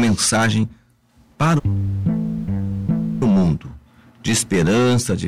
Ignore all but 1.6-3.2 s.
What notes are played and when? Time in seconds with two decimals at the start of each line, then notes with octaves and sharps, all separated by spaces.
1.65 G2
2.06 E3 A3
2.48 G2
2.89 E3 A3